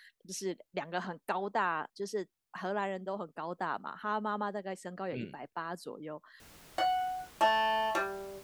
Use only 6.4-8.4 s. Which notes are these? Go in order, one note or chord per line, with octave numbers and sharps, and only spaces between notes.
F#5
A3
G3